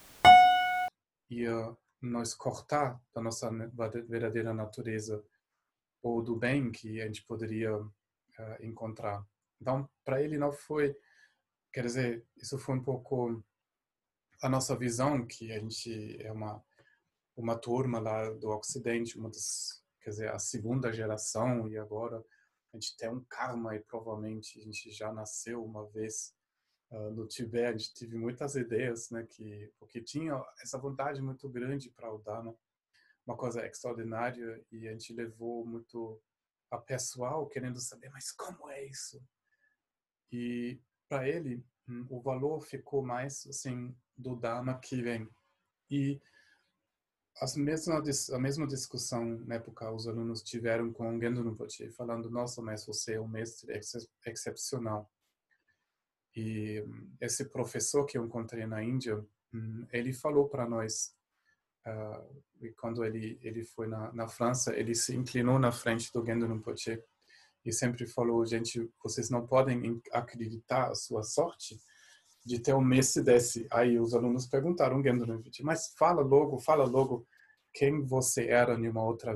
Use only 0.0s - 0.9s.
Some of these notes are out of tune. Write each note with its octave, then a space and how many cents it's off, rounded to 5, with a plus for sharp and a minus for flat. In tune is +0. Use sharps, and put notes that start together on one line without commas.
F#5 -25